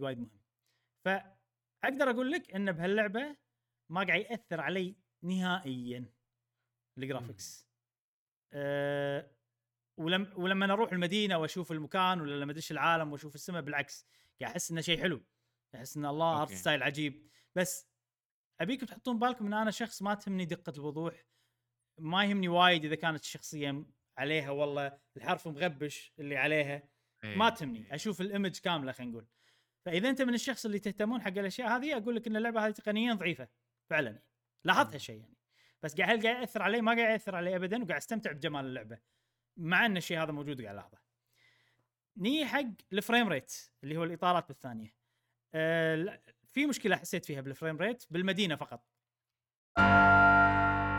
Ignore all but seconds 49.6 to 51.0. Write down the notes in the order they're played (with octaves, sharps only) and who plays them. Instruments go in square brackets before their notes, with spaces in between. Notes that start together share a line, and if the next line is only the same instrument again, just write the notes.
[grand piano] G1 G2 F6 [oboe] F5